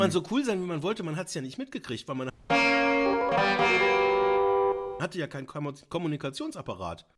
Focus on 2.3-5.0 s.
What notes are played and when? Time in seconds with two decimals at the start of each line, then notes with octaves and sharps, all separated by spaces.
2.50 A#3 C#4 A#4 C#5
3.06 G4
3.13 A#4
3.21 B4
3.29 A#3 C#5
3.37 G3 B3 B4 D5
3.59 F#3 A#3 G4 B4
3.69 F#4 A#4
3.81 G4 B4